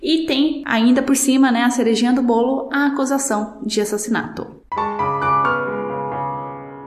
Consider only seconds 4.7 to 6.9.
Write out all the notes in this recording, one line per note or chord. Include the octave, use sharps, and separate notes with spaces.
B5
G#3 A5 C#6
C#3 B5 D6
C#3 D6 F#6
B3 C#6 F6
G#3
C#3
C#3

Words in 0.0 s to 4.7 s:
E tem ainda por cima, né, a cerejinha do bolo, a acusação de assassinato.